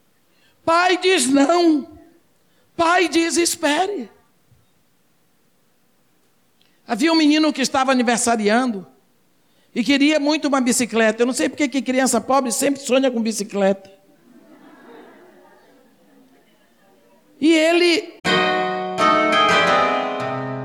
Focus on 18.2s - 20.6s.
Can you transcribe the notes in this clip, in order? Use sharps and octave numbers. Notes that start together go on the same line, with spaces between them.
F#3 F#4 C5 D#5
A3 D#4 A4
G#4 G5
G4 B4 C5 D5 E5
G#3 B3 C4
C3